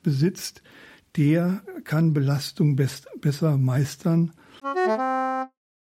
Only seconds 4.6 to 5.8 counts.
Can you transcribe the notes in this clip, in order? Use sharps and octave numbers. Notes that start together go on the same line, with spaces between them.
C#4
F#4
A3
C4